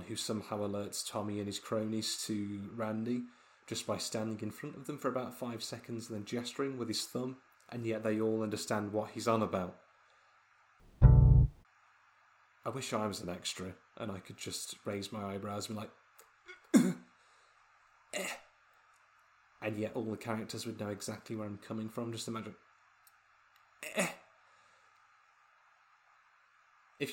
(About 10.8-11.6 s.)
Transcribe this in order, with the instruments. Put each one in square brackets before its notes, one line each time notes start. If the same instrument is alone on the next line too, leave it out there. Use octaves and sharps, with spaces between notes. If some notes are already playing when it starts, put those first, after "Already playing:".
[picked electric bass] F#1 B1 B2 D3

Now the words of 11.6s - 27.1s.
I wish I was an extra and I could just raise my eyebrows and be like, eh. And yet all the characters would know exactly where I'm coming from. Just imagine. Eh. If